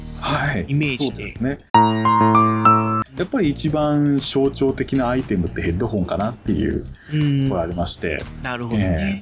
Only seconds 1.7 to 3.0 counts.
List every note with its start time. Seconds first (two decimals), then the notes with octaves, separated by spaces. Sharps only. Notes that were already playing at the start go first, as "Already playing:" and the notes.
1.74 A2 A#5
2.05 C6
2.21 A2
2.35 D6
2.65 A2 E6